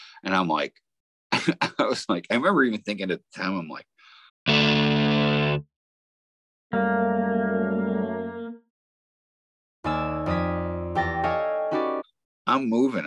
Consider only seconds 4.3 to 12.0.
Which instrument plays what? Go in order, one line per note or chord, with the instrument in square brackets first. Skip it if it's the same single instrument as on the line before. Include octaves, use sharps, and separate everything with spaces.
[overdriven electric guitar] D2 A3
[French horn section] F#2 A3 [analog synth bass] G3 [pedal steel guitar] A#3
[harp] D#2 A#3 D5 G#5 E6 E7
F2 D5 D#6 G#6 B6
E2 G4 G5 A6 A#6
A4 C#5 D#5 F5 G5 G#5
C#4 D#4 F#4 G4 B4 D5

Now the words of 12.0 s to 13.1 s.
I'm moving.